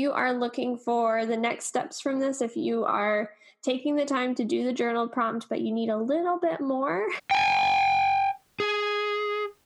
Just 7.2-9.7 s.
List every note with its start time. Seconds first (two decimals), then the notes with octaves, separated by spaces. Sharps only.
7.31 G5 G#5
8.60 G#4